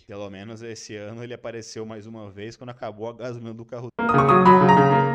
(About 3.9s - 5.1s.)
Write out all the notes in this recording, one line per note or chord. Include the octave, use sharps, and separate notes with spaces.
A#3
D#6
C#3 C#6
F#3 D#6
F#3 B5
C#3
A#5
C#3
A#3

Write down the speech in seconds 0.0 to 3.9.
Pelo menos esse ano ele apareceu mais uma vez quando acabou a gasolina do carro